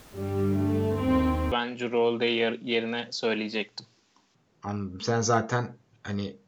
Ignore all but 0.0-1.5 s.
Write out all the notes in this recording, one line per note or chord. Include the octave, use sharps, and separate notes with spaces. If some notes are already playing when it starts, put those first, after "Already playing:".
G2 D3 G3
A3
D#2 D#3 C4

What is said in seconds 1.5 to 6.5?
ben Drew yer, yerine söyleyecektim. Anladım. Sen zaten hani